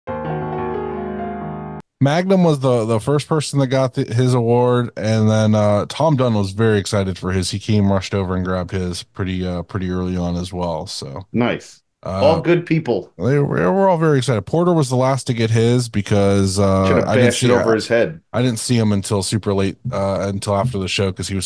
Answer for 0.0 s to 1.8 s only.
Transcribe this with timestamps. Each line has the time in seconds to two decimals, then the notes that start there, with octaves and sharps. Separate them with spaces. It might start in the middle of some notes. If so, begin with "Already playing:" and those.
0.07 D#2 C5
0.25 D#3
0.30 F#4
0.41 D#2
0.53 F#4
0.58 D#2
0.74 D#2 G#4
0.91 G#3
0.97 F5
1.07 G#3
1.19 F5
1.24 G#3
1.41 D#3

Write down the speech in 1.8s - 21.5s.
Magnum was the the first person that got the, his award, and then uh, Tom Dunn was very excited for his. He came rushed over and grabbed his pretty uh, pretty early on as well. So nice. Uh, All good people. they were, they were all very excited. Porter was the last to get his because uh, I didn't see it over his head. I didn't see him until super late uh, until after the show because he was